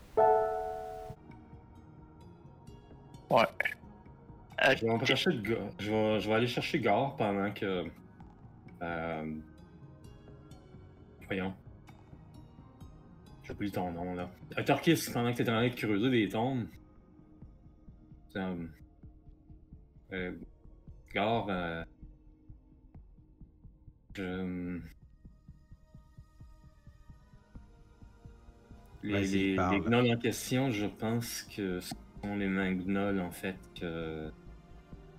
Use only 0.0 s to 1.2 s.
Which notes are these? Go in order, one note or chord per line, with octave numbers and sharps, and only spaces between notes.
A4 E5 F#5 A5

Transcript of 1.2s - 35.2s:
Ouais. Euh, Je vais, chercher le gars- je vais, je vais aller chercher Gare pendant que. Euh... Voyons. J'oublie ton nom là. Euh, Torquis, pendant que t'es en train de creuser des tombes. C'est, Euh... Gare, euh... Je. Les, les, gnolls en question, je pense que ce sont les mêmes gnolls en fait que